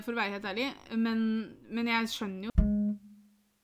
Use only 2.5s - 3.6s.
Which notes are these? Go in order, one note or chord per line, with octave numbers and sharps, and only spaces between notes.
G#3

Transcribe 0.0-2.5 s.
for å være helt ærlig. Men, men jeg skjønner